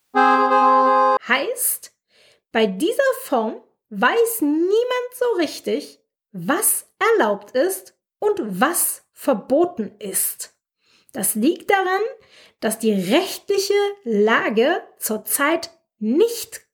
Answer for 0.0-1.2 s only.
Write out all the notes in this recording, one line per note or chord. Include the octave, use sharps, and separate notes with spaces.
C4 G#4 C5
G#4
G#4 C5
C4
G#4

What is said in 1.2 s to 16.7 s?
heißt, bei dieser Form weiß niemand so richtig, was erlaubt ist und was verboten ist. Das liegt daran, dass die rechtliche Lage zurzeit nicht